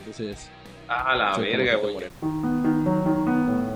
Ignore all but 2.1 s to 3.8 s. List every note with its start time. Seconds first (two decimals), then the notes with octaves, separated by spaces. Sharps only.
2.22 D#3
2.43 B3
2.64 D#3
2.86 F#3
3.06 D#3
3.27 B3
3.47 A2